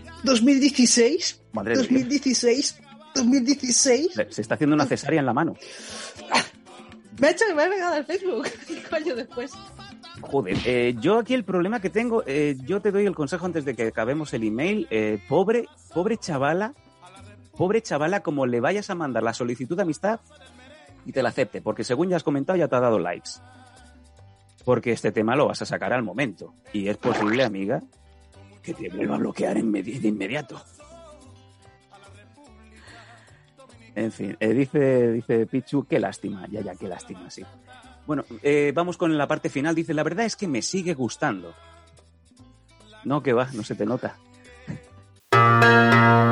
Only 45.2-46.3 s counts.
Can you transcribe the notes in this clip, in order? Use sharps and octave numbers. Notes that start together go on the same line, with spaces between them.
A#2
A#3
A#2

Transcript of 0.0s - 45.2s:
2016, Madre de Dios. 2016, 2016. Se está haciendo una cesárea en la mano. Me ha hecho que me ha pegado al Facebook. Cinco años después. Joder, eh, yo aquí el problema que tengo, eh, yo te doy el consejo antes de que acabemos el email. eh, pobre, pobre chavala, pobre chavala, como le vayas a mandar la solicitud de amistad y te la acepte, porque según ya has comentado, ya te ha dado likes. Porque este tema lo vas a sacar al momento. Y es posible, amiga, que te vuelva a bloquear de inmediato. En fin, eh, dice, dice Pichu, qué lástima. Ya, ya, qué lástima, sí. Bueno, eh, vamos con la parte final. Dice, la verdad es que me sigue gustando. No, que va, no se te nota.